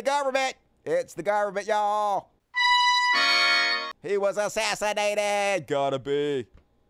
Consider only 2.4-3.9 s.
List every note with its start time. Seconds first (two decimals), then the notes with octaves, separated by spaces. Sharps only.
2.57 B5
3.13 A#3 C#4 F4 A#4 D#5 C#6